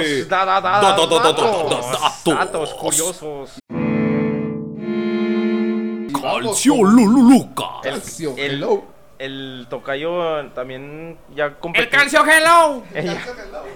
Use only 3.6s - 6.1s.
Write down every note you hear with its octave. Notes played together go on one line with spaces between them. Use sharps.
E2 A2 D3
G#3 A3 F4